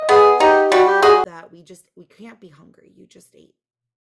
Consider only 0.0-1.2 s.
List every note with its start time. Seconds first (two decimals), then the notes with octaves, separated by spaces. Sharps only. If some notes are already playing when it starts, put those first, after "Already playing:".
Already playing: D#5
0.09 B3 G#4
0.40 D#4 G4
0.71 G3 F#4
0.87 G4
1.02 F#4 G#4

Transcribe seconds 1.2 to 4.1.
that we just we can't be hungry you just ate.